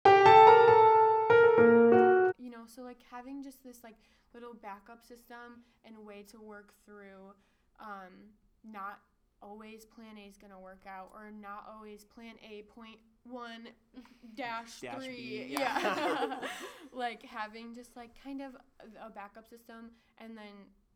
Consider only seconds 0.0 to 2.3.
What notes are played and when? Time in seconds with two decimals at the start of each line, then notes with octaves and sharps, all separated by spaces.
0.05 G4 G5
0.26 A4 A5
0.47 A#4 A#5
0.68 A4 A5
1.30 A#4
1.43 A4
1.58 A#3 A#4
1.92 F#4